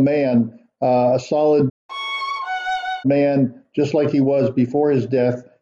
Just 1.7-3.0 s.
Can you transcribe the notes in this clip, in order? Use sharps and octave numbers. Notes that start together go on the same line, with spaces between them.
C#6
F#5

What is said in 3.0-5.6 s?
man, just like he was before his death.